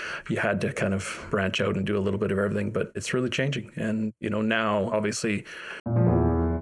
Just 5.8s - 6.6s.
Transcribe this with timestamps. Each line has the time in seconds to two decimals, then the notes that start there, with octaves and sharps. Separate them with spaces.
5.86 A#2
5.96 F3
6.06 E2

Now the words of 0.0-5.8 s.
you had to kind of branch out and do a little bit of everything but it's really changing and you know now obviously